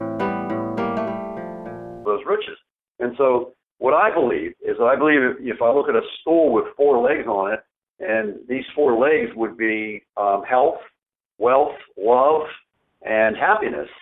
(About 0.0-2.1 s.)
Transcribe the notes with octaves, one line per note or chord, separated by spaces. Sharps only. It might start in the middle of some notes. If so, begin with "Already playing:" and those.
Already playing: A2 E3 C4
G3 B3
A2
G3 A#3
A3
G3
F3
A#2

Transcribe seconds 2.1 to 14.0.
those riches. And so, what I believe is that I believe if, if I look at a stool with four legs on it, and these four legs would be um, health, wealth, love, and happiness.